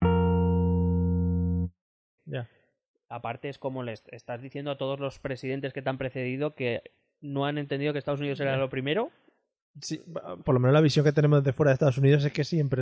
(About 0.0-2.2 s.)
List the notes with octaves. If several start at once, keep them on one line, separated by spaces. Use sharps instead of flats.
F2 A#4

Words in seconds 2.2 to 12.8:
Ya. Aparte es como les estás diciendo a todos los presidentes que te han precedido que no han entendido que Estados Unidos era lo primero. Sí, por lo menos la visión que tenemos de fuera de Estados Unidos es que siempre